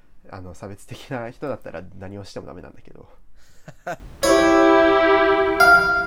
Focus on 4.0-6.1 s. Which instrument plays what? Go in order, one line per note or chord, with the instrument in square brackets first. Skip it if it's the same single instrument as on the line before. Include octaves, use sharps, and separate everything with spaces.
[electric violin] E4 G4 [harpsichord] C#5
[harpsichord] F5